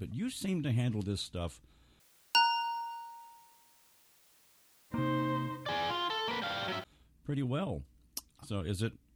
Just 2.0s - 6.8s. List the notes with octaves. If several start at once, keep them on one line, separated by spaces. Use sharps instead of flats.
A#5 F#6
C3 A#3 D#4 C5
G#4 D5
F4
A4
A#3 B4
G3 F5
F#3 E5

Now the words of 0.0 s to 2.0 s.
But you seem to handle this stuff